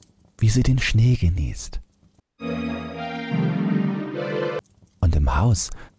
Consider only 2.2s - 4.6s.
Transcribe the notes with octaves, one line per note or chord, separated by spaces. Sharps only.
E2 E3 A#3 C#4 D#6
A#4 F5 G5
C3 D#3 F3 G3 A3
D3 G3 D#4
F4 A4 B4 C5 D5